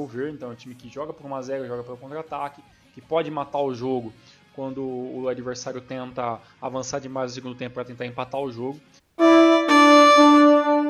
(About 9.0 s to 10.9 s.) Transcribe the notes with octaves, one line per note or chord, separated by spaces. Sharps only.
E4 D5
D4 D5
D4